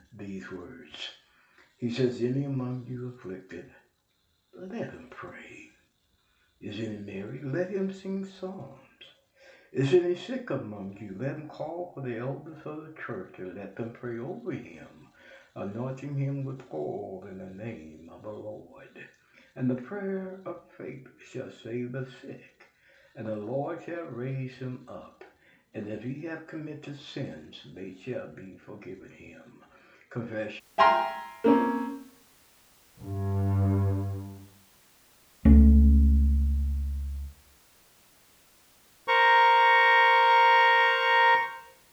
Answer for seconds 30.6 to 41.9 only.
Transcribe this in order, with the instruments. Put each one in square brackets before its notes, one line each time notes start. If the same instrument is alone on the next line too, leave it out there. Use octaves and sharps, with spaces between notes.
[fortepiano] E5 G5 G#5 A#5 C6 F6
A#3 C4 C#4
[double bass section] G2
[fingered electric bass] C#2 A3 C#4
[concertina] A#4 C5 A#5 C#6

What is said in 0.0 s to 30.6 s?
these words. He says, Any among you afflicted, let him pray. Is any merry? Let him sing psalms. Is any sick among you? Let him call for the elders of the church and let them pray over him anointing him with oil in the name of the Lord. And the prayer of faith shall save the sick, and the Lord shall raise him up. And if he have committed sins, they shall be forgiven him. Confess